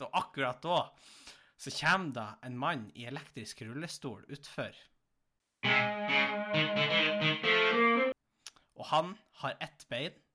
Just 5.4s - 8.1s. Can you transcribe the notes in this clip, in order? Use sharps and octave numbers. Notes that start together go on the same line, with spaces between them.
C3 G#3
C#3
D#3
D3
E3
D#3
D#3
F3 A3
A#3
C4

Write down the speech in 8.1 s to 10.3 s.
Og han har ett bein.